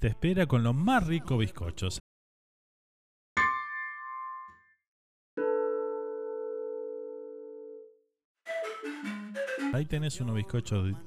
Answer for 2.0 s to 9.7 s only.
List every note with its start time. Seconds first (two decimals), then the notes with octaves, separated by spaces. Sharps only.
3.37 C6 D6 A6 C7 C#7
5.37 D4 A4 B4
8.47 E5
8.64 A4
8.84 D4
9.04 G#3
9.35 C#5
9.47 C5
9.59 C#4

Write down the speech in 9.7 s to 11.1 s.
Ahí tenés unos bizcochos